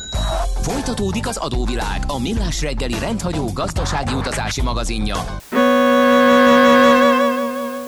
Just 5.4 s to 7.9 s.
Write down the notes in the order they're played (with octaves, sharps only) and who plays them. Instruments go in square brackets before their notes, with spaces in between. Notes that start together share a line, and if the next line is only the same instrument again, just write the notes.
[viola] B3 C#5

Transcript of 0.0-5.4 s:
Folytatódik az adóvilág, a millás reggeli rendhagyó gazdasági utazási magazinja.